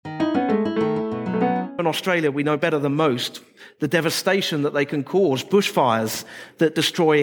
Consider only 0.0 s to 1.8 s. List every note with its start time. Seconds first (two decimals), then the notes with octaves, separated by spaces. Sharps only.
0.05 D#3
0.20 D#4 E4
0.34 B3 C#4
0.49 G#3 A3
0.65 E4
0.76 D#3 A3
0.96 E4
1.11 B2
1.26 F#3
1.33 A3
1.41 B3 C#4
1.56 E4